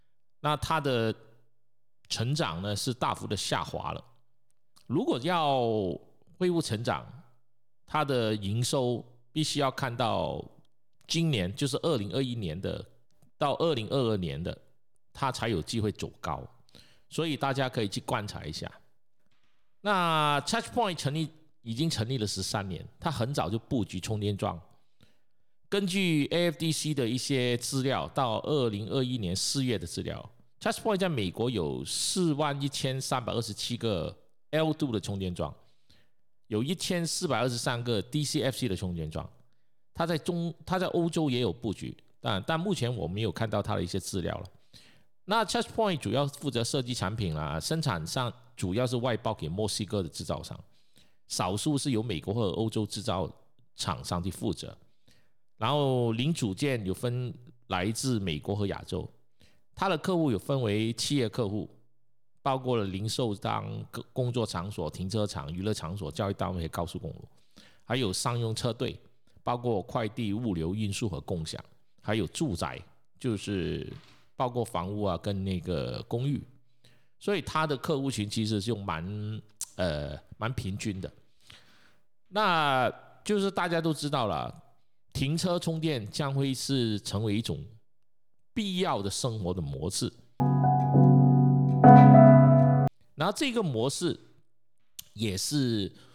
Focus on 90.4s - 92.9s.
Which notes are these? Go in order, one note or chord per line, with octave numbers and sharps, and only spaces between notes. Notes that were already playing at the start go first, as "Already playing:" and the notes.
Already playing: C#3 F#3 B3 G#5
F#5
C#3 F#3 B3
C#3 G#3 B3 F#5
E5
E5